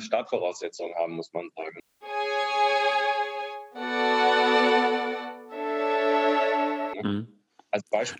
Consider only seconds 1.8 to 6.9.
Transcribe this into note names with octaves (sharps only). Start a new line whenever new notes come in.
G#4 C#5 G#5
B3 F#4 A4 D5 F#5
D4 A4 C#5 E5